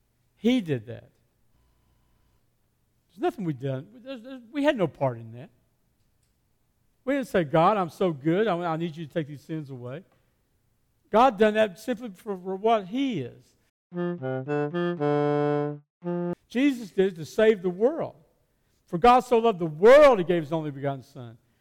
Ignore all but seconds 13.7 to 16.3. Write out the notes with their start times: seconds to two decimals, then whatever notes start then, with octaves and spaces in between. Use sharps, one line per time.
13.94 F3
14.21 C3
14.47 D3
14.73 F3
15.00 D3
16.04 F3